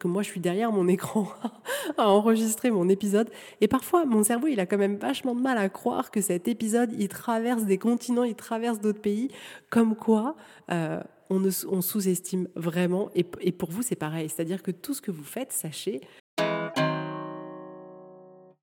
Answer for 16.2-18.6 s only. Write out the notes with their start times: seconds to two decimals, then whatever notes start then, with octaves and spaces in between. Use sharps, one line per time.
16.38 F2 E3 G#3
16.76 D#3 F#3 C4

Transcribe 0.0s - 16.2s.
que moi je suis derrière mon écran à enregistrer épisode. Et parfois, mon cerveau, il a quand même vachement de mal à croire que cet épisode, il traverse des continents, il traverse d'autres pays. Comme quoi, euh, on, sous-estime vraiment. Et, et, pour vous, c'est pareil. C'est-à-dire que tout ce que vous faites, sachez